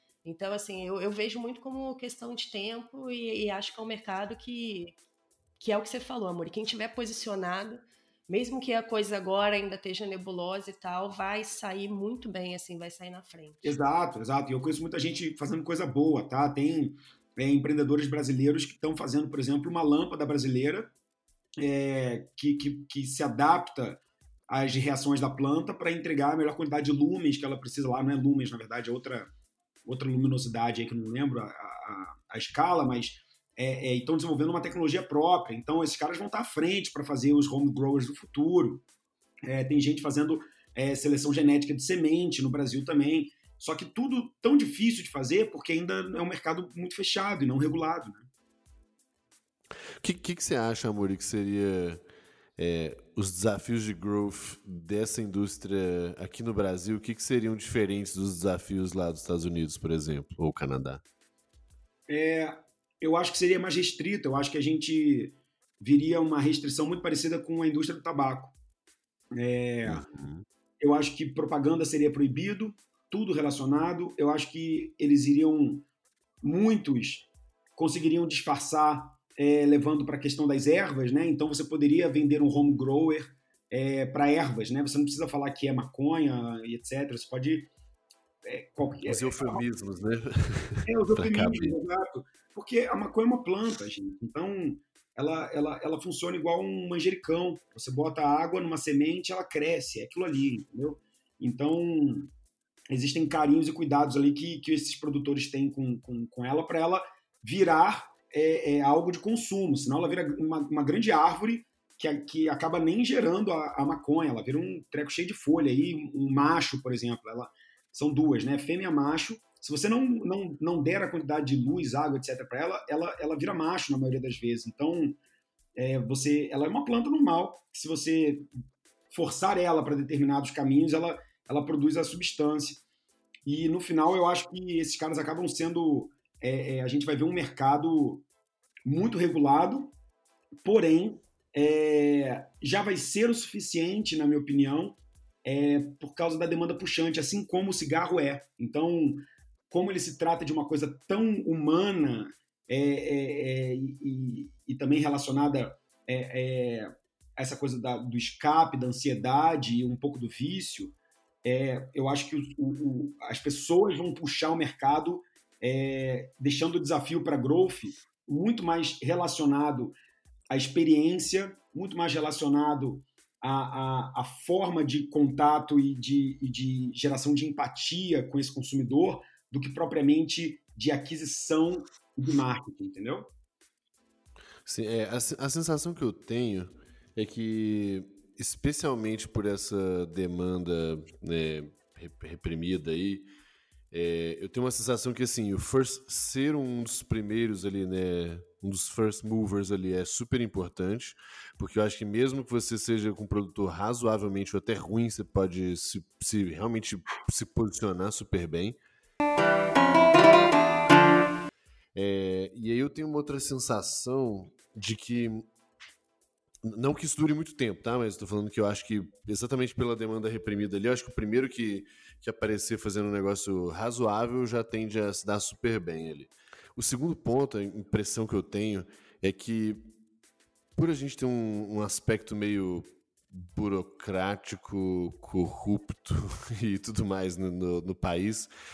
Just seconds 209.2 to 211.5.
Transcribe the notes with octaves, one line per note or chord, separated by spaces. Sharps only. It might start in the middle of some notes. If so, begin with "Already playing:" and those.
Already playing: D4
E3 G3
F2 C#4
E4
E3 G3 E4 F4
F4
E2 D4
D3 F3 D4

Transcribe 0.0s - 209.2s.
Então, assim, eu, eu vejo muito como questão de tempo e, e acho que é um mercado que, que é o que você falou, amor. E quem tiver posicionado, mesmo que a coisa agora ainda esteja nebulosa e tal, vai sair muito bem, assim, vai sair na frente. Exato, exato. E eu conheço muita gente fazendo coisa boa, tá? Tem é, empreendedores brasileiros que estão fazendo, por exemplo, uma lâmpada brasileira é, que, que, que se adapta às reações da planta para entregar a melhor quantidade de lumens que ela precisa lá. Não é lumens, na verdade, é outra, outra luminosidade aí que não lembro a, a, a escala, mas é, é, estão desenvolvendo uma tecnologia própria. Então, esses caras vão estar à frente para fazer os home growers do futuro. É, tem gente fazendo é, seleção genética de semente no Brasil também. Só que tudo tão difícil de fazer porque ainda é um mercado muito fechado e não regulado. Né? O que, que, que, você acha, Amori, que seria é, os desafios de growth dessa indústria aqui no Brasil? O que, que seriam diferentes dos desafios lá dos Estados Unidos, por exemplo, ou Canadá? É, eu acho que seria mais restrito. Eu acho que a gente viria uma restrição muito parecida com a indústria do tabaco. É, uhum. Eu acho que propaganda seria proibido, tudo relacionado. Eu acho que eles iriam, muitos conseguiriam disfarçar é, levando para a questão das ervas, né? Então você poderia vender um home grower é, para ervas, né? Você não precisa falar que é maconha e etc. Você pode é, qualquer, os eufemismos, né? É, os eufemismos, exato. Porque a maconha é uma planta, gente. Então, ela, ela, ela funciona igual um manjericão. Você bota água numa semente, ela cresce. É aquilo ali, entendeu? Então, existem carinhos e cuidados ali que, que esses produtores têm com, com, com ela para ela virar é, é, algo de consumo, senão ela vira uma, uma grande árvore que, que acaba nem gerando a, a, maconha, ela vira um treco cheio de folha aí, um macho, por exemplo, ela são duas, né? Fêmea macho. Se você não, não, não der a quantidade de luz, água, etc. para ela, ela, ela vira macho na maioria das vezes. Então, é, você, ela é uma planta normal. Se você forçar ela para determinados caminhos, ela, ela produz a substância. E no final, eu acho que esses caras acabam sendo. É, é, a gente vai ver um mercado muito regulado, porém, é, já vai ser o suficiente, na minha opinião, é, por causa da demanda puxante, assim como o cigarro é. Então, como ele se trata de uma coisa tão humana é, é, é e, e, também relacionada a essa coisa da, do escape, da ansiedade e um pouco do vício, eu acho que o, o, as pessoas vão puxar o mercado, deixando o desafio para growth muito mais relacionado à experiência, muito mais relacionado a, a, a forma de contato e de, e de geração de empatia com esse consumidor do que propriamente de aquisição de marketing, entendeu? Sim, é, a, a sensação que eu tenho é que, especialmente por essa demanda né, reprimida aí, é, eu tenho uma sensação que assim, o first, ser um dos primeiros ali, né, um dos first movers ali é super importante, porque eu acho que mesmo que você seja com um produtor razoavelmente ou até ruim, você pode se, se realmente se posicionar super bem.